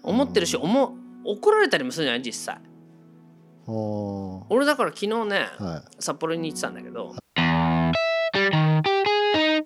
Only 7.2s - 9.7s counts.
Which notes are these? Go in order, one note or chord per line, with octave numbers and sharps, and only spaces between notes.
E2
E5
G3
D#3
G4
G#4
D#4